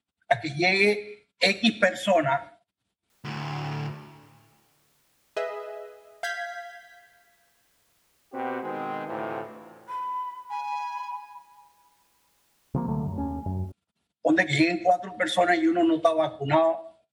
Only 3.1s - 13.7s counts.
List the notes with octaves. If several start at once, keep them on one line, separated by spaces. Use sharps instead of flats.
D2 A2
G#4 B4 D#5 E5
F5 G6 G#6 B6
B2 C4 F#4 G4
B2 D#3 G#3 C4
D2 A2 C3 E3 F4
B5
G#5 B5
C3 F3 A#3
C#2 D3 F#3 A3
F#2
D#2 C#4
F#2